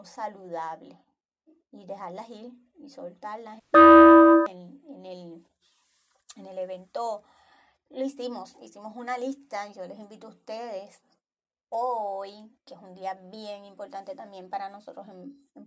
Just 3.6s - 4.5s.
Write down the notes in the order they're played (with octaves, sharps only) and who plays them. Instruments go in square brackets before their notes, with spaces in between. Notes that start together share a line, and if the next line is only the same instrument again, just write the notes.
[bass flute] E4 [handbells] D5 D#6 G6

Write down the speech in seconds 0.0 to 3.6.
saludable. Y dejarlas ir y soltarlas